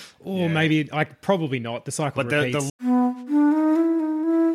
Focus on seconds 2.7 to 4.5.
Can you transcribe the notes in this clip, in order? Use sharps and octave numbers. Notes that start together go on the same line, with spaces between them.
B3
D4
D#4
E4
D#4
E4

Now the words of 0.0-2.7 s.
oh, maybe like probably not. The cycle, But the, the repeats.